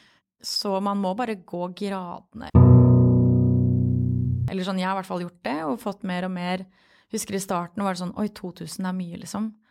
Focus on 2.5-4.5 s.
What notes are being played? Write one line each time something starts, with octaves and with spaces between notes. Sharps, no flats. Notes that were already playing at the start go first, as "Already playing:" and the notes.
F#2 B2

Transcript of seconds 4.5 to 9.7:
Eller sånn, jeg har i hvert fall gjort det og fått mer og mer. Husker i starten var det sånn oi, 2000 er mye, liksom.